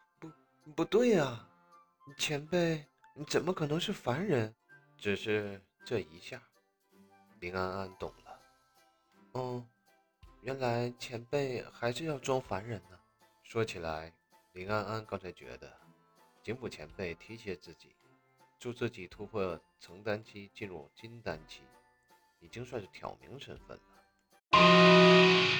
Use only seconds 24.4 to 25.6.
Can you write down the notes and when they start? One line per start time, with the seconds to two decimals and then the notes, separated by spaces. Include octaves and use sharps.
24.54 C#3 E3 F3 E4 F#4 D#5 C6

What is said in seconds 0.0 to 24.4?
不不对啊！前辈怎么可能是凡人？只是这一下，林安安懂了。哦，原来前辈还是要装凡人呢。说起来，林安安刚才觉得景普前辈提携自己，助自己突破成丹期进入金丹期，已经算是挑明身份了。